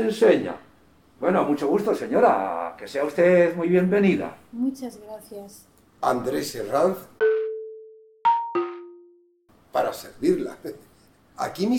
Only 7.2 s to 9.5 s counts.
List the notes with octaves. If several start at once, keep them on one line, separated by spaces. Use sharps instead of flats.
A4
A#5
F4